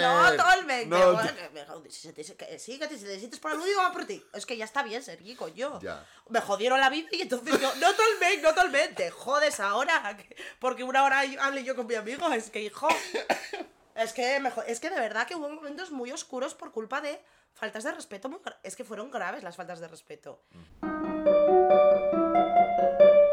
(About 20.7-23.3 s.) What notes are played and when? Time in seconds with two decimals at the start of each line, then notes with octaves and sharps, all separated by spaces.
20.83 D#4
21.04 D#4
21.26 D5
21.47 F#4
21.70 D5
21.91 D5
22.12 E4
22.35 F5
22.56 F5
22.78 C#5
23.00 D5